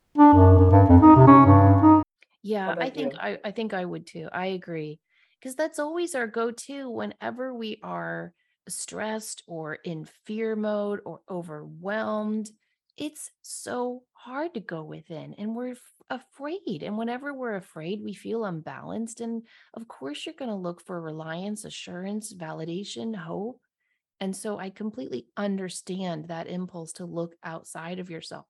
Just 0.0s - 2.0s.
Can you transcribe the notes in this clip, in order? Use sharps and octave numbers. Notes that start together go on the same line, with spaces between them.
D4
F#2
F#2
G2
F2
D#4
C3
C#4
G2
D#4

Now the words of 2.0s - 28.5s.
Yeah, I think I, I think I would too. I agree. Because that's always our go-to whenever we are stressed or in fear mode or overwhelmed it's so hard to go within and we're afraid. And whenever we're afraid, we feel unbalanced. And of course, you're going to look for reliance, assurance, validation, hope. And so I completely understand that impulse to look outside of yourself.